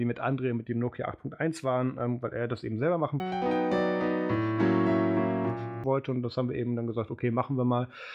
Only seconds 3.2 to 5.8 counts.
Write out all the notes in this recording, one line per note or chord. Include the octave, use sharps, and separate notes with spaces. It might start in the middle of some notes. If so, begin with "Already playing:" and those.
Already playing: F#3 F#5
G5
B3 D#4
G5
F#3 D5
B3 D#4
A2
F#3 A#3 C#4 E4
A2 E5
F#3 A#3 C#4 E4
A#2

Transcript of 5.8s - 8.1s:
wollte und das haben wir eben dann gesagt, okay, machen wir mal.